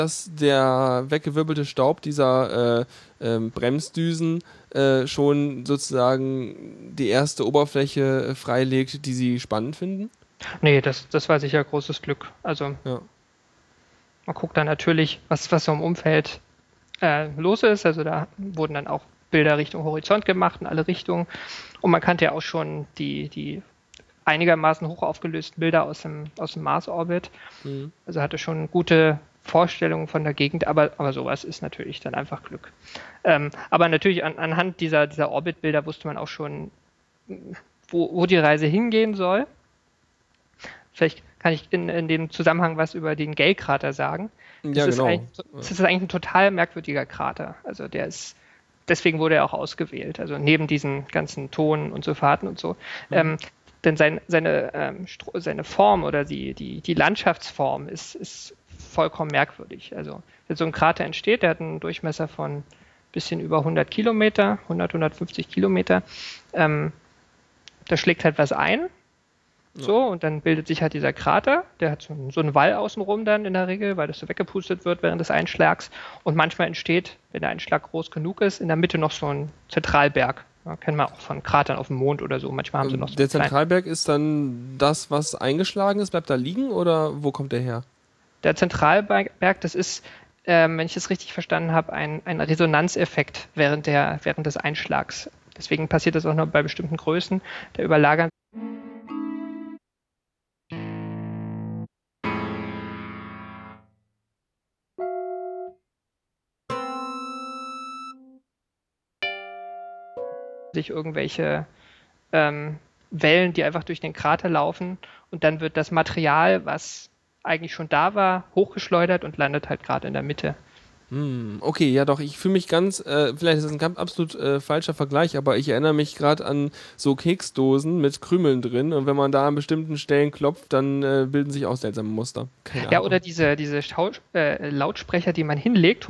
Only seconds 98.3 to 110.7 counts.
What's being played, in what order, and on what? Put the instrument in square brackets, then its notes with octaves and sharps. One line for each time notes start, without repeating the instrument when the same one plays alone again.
[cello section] A3 A#3 C#4
[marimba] A3 C#4 D#4 [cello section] E4
[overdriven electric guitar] A2 E3
[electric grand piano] F2 A2 G#3 B5 C#7 D#7
[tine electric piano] F#4 E5 F5
[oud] B3 C4 [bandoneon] E6
[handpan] G4 [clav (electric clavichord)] D5 [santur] F5
[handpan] B4 C#5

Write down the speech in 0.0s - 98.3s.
dass der weggewirbelte Staub dieser äh, ähm, Bremsdüsen äh, schon sozusagen die erste Oberfläche äh, freilegt, die sie spannend finden? Nee, das, das war sicher großes Glück. Also Ja. man guckt dann natürlich, was, was so im Umfeld äh, los ist. Also da wurden dann auch Bilder Richtung Horizont gemacht in alle Richtungen. Und man kannte ja auch schon die, die einigermaßen hoch aufgelösten Bilder aus dem, aus dem Mars-Orbit. Mhm. Also hatte schon gute Vorstellungen von der Gegend, aber, aber sowas ist natürlich dann einfach Glück. Ähm, aber natürlich an, anhand dieser, dieser Orbitbilder wusste man auch schon, wo, wo die Reise hingehen soll. Vielleicht kann ich in, in dem Zusammenhang was über den Gale-Krater sagen. Das, Ja, ist genau. eigentlich, das ist eigentlich ein total merkwürdiger Krater. Also der ist, deswegen wurde er auch ausgewählt. Also neben diesen ganzen Tonen und Sulfaten und so. Mhm. Ähm, denn sein, seine, ähm, seine Form oder die, die, die Landschaftsform ist, ist vollkommen merkwürdig. Also wenn so ein Krater entsteht, der hat einen Durchmesser von bisschen über 100 Kilometer, 100, 150 Kilometer. Ähm, da schlägt halt was ein. So, und dann bildet sich halt dieser Krater, der hat so einen, so einen Wall außenrum dann in der Regel, weil das so weggepustet wird während des Einschlags. Und manchmal entsteht, wenn der Einschlag groß genug ist, in der Mitte noch so ein Zentralberg. Ja, kennen wir auch von Kratern auf dem Mond oder so. Manchmal haben sie noch so Ähm, Der Zentralberg ist dann das, was eingeschlagen ist, bleibt da liegen oder wo kommt der her? Der Zentralberg, das ist, ähm, wenn ich es richtig verstanden habe, ein, ein Resonanzeffekt während, der, während des Einschlags. Deswegen passiert das auch nur bei bestimmten Größen. Da überlagern